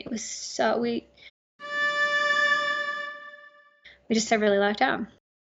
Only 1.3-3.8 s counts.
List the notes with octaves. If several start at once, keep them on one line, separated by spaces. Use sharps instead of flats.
D5 A6